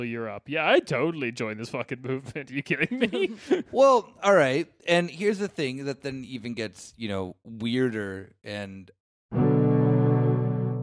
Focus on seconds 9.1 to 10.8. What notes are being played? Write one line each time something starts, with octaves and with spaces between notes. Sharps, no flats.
B2 D3 F#3